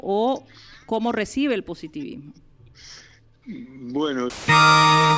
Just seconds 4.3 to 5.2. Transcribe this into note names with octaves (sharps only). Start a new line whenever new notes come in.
D#3 A#4 D6 D#6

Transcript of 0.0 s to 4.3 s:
o cómo recibe el positivismo? Bueno,